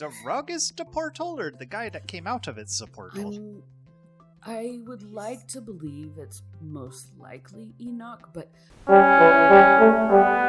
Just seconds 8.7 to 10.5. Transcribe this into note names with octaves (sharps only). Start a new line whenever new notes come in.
G3 C#4
E3
G3
A3
G3 B3